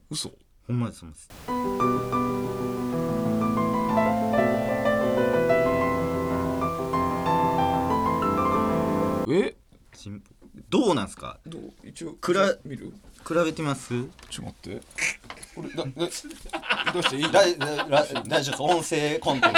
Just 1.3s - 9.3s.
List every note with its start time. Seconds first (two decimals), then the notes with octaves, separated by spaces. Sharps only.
1.48 B3 B5
1.64 G3
1.80 B2 D6
1.96 B2
2.12 B3 D6
2.29 G3
2.45 B2
2.60 B2
2.77 B3
2.92 E3
3.09 A2
3.25 A2
3.41 B3 D6
3.56 E3 C6
3.73 A2 B5
3.89 A2 A5
3.97 E5
4.05 C4 F5
4.21 A3
4.33 D5
4.37 B2 E5
4.53 B2
4.69 C4 D5
4.85 A3 D5
5.01 B2 C5
5.17 B2 B4
5.33 E3 B4
5.49 C3 E5
5.66 F2 C6
5.81 F2 C6
5.97 E3
6.14 C3
6.30 F2
6.45 F2
6.61 E3 D6
6.78 C3
6.93 F2 C6
7.10 F2
7.26 E3 A5
7.42 C3
7.58 F2 G5
7.73 F2
7.89 A3 B5
8.06 E3 C6
8.22 G2 E6
8.38 C4 D6
8.45 C6
8.52 A3 D6
8.69 E3
8.86 G2
9.02 C4